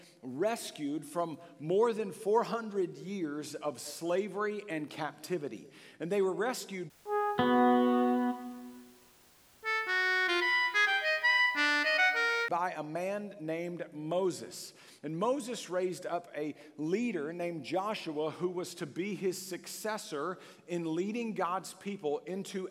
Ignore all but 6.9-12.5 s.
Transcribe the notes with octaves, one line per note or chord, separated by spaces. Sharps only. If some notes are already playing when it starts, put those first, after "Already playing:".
G#4
B3 F#4
A4
F#4
F4
B5
G#4
G5
D#5
B5
D4
D#5
F#5
A#4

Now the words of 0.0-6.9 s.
rescued from more than 400 years of slavery and captivity. And they were rescued